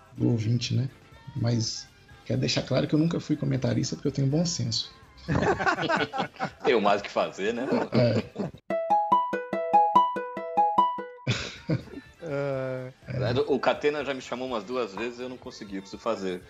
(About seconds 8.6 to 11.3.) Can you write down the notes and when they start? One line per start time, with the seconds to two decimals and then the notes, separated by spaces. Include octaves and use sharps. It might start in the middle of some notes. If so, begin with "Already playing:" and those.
8.70 E5
8.90 G#5
9.12 B5
9.33 B4
9.53 E5
9.73 G#5
9.95 B5
10.16 B4
10.37 E5
10.57 G#5
10.78 B5
10.98 B4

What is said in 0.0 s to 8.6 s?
do ouvinte, né? Mas quero deixar claro que eu nunca fui comentarista porque eu tenho bom senso. Tem mais o que fazer, né?